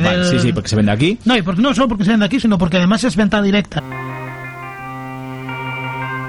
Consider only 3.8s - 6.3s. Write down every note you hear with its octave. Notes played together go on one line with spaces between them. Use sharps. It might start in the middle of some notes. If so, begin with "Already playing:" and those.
Already playing: C3
F4
D#4
F4
F4
G4
C3
A#4
A#4
A#4
C5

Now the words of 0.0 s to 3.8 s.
Vale, Sí, sí, porque se vende aquí. No, y porque, no solo porque se vende aquí, sino porque además es venta directa,